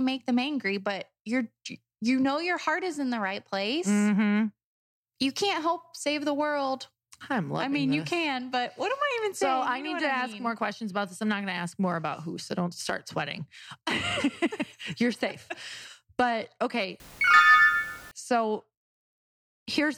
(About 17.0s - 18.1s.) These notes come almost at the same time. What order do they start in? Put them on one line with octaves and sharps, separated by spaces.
C#7 F#6 F6 D#6 A6